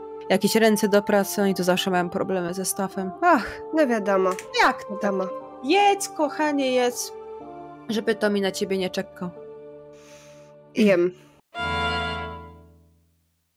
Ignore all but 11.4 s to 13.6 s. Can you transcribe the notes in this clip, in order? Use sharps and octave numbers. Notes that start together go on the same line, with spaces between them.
E2 D3 A3 E4 F5